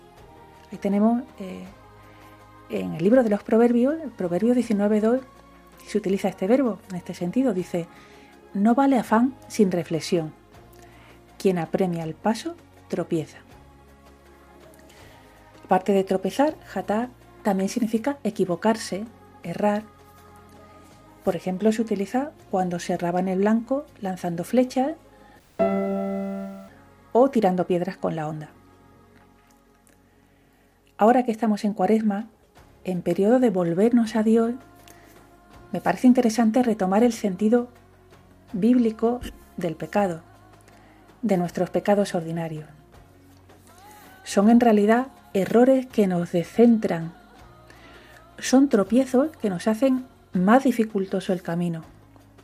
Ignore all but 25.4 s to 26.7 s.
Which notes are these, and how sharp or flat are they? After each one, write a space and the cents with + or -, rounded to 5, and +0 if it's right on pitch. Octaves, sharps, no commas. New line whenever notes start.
G3 +0 E5 +20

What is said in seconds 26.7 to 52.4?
o tirando piedras con la onda. Ahora que estamos en cuaresma, en periodo de volvernos a Dios, me parece interesante retomar el sentido bíblico del pecado, de nuestros pecados ordinarios. Son en realidad errores que nos descentran, son tropiezos que nos hacen más dificultoso el camino.